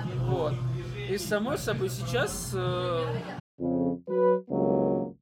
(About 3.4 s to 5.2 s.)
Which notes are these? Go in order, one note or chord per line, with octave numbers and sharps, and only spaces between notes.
F2 C#3
F#3 B4
G#1 C#2 G2 F#3 A#3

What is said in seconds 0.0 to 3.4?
Вот. И само собой сейчас э,